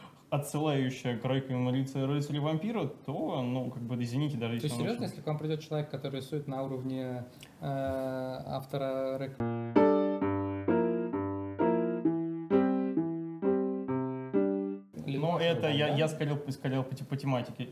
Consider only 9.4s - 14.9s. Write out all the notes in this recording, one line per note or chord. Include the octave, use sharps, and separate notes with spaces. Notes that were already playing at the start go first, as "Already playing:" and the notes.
Already playing: A#2
G3 D4 A4 D5
G2
F3 A#3 E4 A#4
G2
F3 A#3 E4 A#4
E3
G3 C4 G4
E3
G3 C4 G4
C3
G3 D4